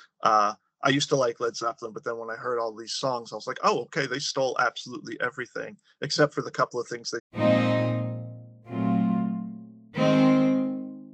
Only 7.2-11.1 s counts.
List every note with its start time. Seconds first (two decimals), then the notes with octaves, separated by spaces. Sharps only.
7.35 A#2 F3 G#3 C4 D#4
8.66 A#2 F#3 A3 C4 F4
9.97 D#3 G#3 C4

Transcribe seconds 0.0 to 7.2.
uh, I used to like Led Zeppelin, but then when I heard all these songs, I was like, oh, okay, they stole absolutely everything except for the couple of things they